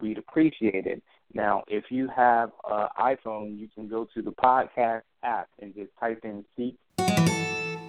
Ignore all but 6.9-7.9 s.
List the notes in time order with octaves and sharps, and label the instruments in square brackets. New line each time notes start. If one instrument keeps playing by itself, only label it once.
[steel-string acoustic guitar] F#4
G#3
E3
A4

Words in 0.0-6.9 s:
We'd appreciate it. Now, if you have an iPhone, you can go to the podcast app and just type in Seek